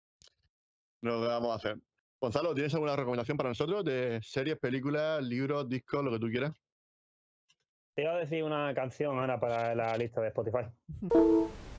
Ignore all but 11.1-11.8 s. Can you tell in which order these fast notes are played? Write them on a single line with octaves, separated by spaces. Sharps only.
A#4 E4 A4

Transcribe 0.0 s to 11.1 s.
Lo que vamos a hacer. Gonzalo, ¿tienes alguna recomendación para nosotros de series, películas, libros, discos, lo que tú quieras? Te iba a decir una canción ahora para la lista de Spotify.